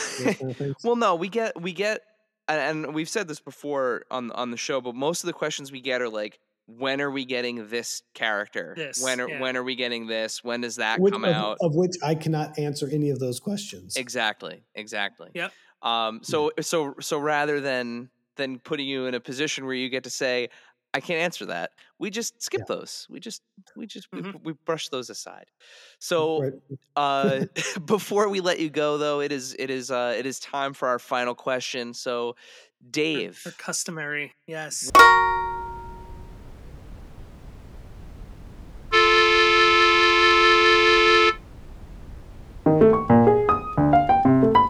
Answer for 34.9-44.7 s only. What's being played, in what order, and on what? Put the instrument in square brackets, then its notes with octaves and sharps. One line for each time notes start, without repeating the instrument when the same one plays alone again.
[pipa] F#4 A#4
[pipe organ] F4 A4
[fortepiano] D#3
A3
C#6
A#2
G#4
D#6
D2
F5
G5
C3
A3
B5